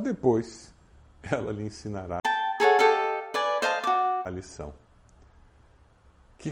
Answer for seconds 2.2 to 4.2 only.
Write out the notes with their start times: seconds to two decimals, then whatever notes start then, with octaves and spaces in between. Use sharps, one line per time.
2.25 G5 A5
2.60 G#4 A4 C#5 F#5
2.79 G4 A4 D#5 F5
3.34 B4 D5 G#5
3.62 C5 D#5 F5 A5
3.84 F#4 D6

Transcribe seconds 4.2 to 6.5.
a lição. Que